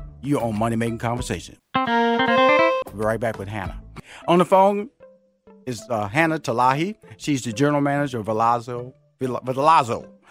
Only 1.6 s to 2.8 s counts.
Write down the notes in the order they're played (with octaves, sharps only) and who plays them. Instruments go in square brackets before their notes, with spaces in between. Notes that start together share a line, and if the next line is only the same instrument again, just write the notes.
[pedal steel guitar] C4
[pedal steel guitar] A#3 [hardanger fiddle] A#4
[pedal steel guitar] C4
[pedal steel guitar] A#3 [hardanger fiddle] C5
[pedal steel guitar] C4
D4
E4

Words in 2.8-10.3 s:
We'll be right back with Hannah. On the phone is uh, Hannah Talahi. She's the general manager of Vilazzo Vilazzo